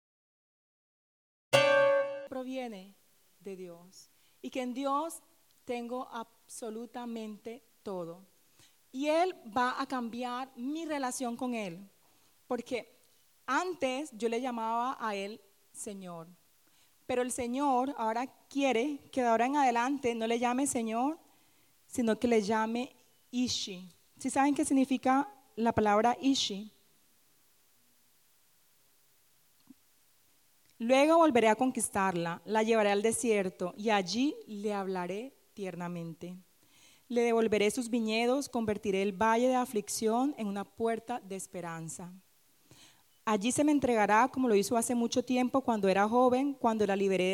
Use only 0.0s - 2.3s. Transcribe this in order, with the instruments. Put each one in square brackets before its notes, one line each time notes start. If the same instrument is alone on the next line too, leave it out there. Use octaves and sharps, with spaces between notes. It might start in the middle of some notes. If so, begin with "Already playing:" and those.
[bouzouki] D4 C#5 G5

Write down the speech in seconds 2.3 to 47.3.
proviene? De Dios. Y que en Dios tengo absolutamente todo. Y Él va a cambiar mi relación con Él. Porque antes yo le llamaba a Él Señor. Pero el Señor ahora quiere que de ahora en adelante no le llame Señor, sino que le llame Ishi. ¿Sí saben qué significa la palabra Ishi? Luego volveré a conquistarla, la llevaré al desierto y allí le hablaré tiernamente. Le devolveré sus viñedos, convertiré el valle de aflicción en una puerta de esperanza. Allí se me entregará como lo hizo hace mucho tiempo cuando era joven, cuando la liberé